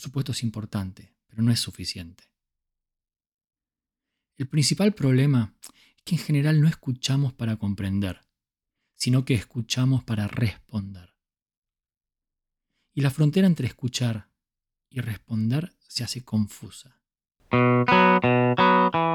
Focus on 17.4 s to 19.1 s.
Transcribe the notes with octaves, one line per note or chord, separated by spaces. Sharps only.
B2
F#3 B3
B2
F#3 B3
E3